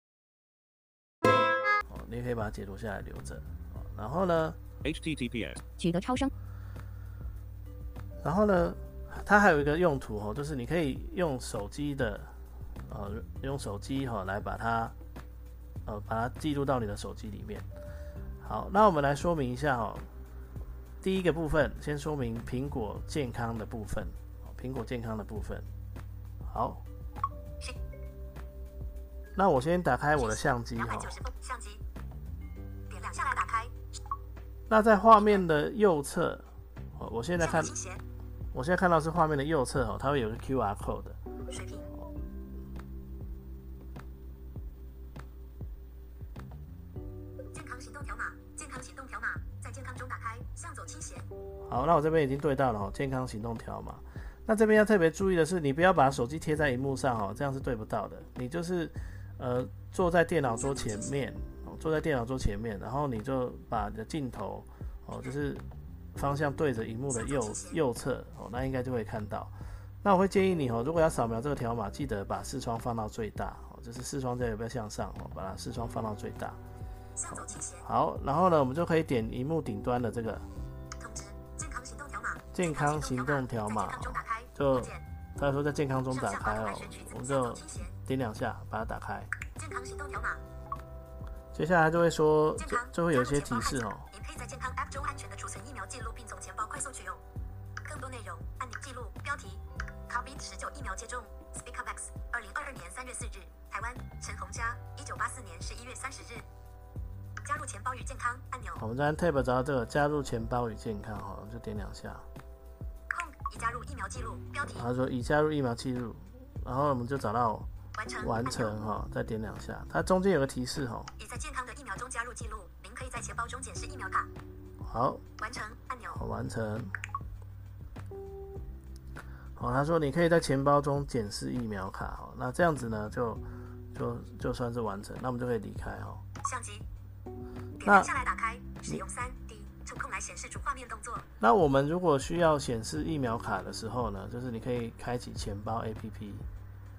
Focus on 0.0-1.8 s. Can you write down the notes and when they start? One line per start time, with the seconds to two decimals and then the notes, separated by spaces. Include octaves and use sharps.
1.25 E4 C5
1.64 G#4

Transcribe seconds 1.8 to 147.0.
你也可以把它截图下来留着，然后呢？HTTPS 取得超声。然后呢，它还有一个用途哦，就是你可以用手机的，呃，用手机哈来把它，呃，把它记录到你的手机里面。好，那我们来说明一下哦。第一个部分，先说明苹果健康的部分。苹果健康的部分。好。那我先打开我的相机哈。相机。那在画面的右侧，我我现在看，我现在看到是画面的右侧哦，它会有个 QR code。水平。健康行动条码，健康行动条码在健康中打开，向左倾斜。好，那我这边已经对到了哦，健康行动条码。那这边要特别注意的是，你不要把手机贴在荧幕上哦，这样是对不到的。你就是呃坐在电脑桌前面。坐在电脑桌前面，然后你就把你的镜头哦，就是方向对着荧幕的右右侧哦，那应该就会看到。那我会建议你哦，如果要扫描这个条码，记得把视窗放到最大哦，就是视窗在有不要向上哦，把它视窗放到最大。好，然后呢，我们就可以点荧幕顶端的这个健康行动条码健康行动条码就他说在健康中打开哦我们就点两下把它打开。健康行动条码。接下来就会说，就就会有一些提示哦。您可以在健康 App 中安全的储存疫苗记录，并从钱包快速取用。更多内容按钮记录标题：COVID 十九疫苗接种。Speak Up X，二零二二年三月四日，台湾陈红佳，一九八四年十一月三十日。加入钱包与健康按钮，我们在 Tab 找到这个加入钱包与健康哈，就点两下。空已加入疫苗记录标题，他说已加入疫苗记录，然后我们就找到完成完成哈，再点两下。它中间有个提示哈，已在健康的疫苗中加入记录，您可以在钱包中检视疫苗卡。好，完成按钮，好完成。好，他说你可以在钱包中检视疫苗卡哈，那这样子呢就就就算是完成，那我们就可以离开哈。相机，点那下来打开，使用三 D 触控来显示主画面动作。那我们如果需要显示疫苗卡的时候呢，就是你可以开启钱包 APP，